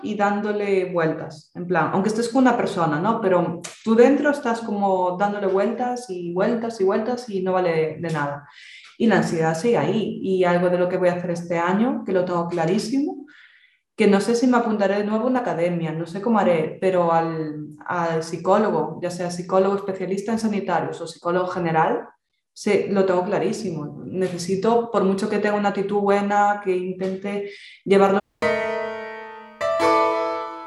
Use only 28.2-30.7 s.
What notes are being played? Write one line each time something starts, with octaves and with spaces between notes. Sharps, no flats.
A3 A#4 D#5 B6
D5 E5
E4 A4 B4 D6